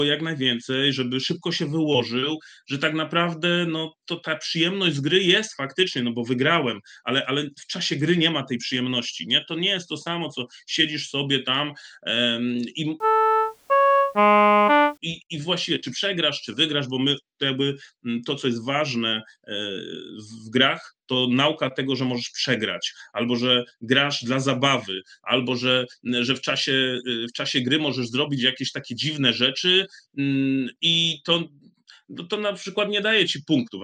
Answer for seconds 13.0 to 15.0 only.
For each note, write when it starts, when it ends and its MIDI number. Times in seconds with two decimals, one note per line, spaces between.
13.02 13.45 69
13.70 14.05 73
14.17 14.65 56
14.69 14.86 62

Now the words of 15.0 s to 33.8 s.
i, i właściwie czy przegrasz, czy wygrasz, bo my jakby to, co jest ważne e, w grach, to nauka tego, że możesz przegrać, albo że grasz dla zabawy, albo że, że w, czasie, w czasie gry możesz zrobić jakieś takie dziwne rzeczy mm, i to, to na przykład nie daje ci punktów,